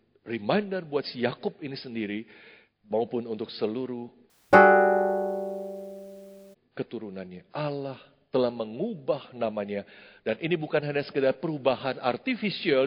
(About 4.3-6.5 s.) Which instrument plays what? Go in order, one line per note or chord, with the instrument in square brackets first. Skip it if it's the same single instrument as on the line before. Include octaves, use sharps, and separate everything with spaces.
[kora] G3 F#4 G#4 A4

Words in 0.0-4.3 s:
reminder buat si Yakub ini sendiri maupun untuk seluruh